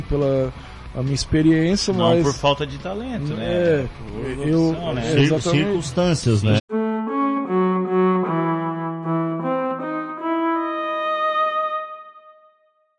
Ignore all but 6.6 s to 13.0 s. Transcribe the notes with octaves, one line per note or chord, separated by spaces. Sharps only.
A3
C#4
F#3
F#3
E3
E3
C4
D#4
E4
D#5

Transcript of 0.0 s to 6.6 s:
pela a minha experiência, Não mas por falta de talento, né? É, Por eu- opção, né? é, circunstâncias, né?